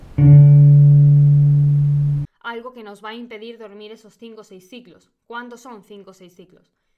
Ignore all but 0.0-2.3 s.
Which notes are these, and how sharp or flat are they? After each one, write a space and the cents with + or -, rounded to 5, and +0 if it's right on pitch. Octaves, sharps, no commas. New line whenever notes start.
D3 -30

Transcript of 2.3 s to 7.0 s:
algo que nos va a impedir dormir esos 5 o 6 ciclos. ¿Cuántos son 5 o 6 ciclos?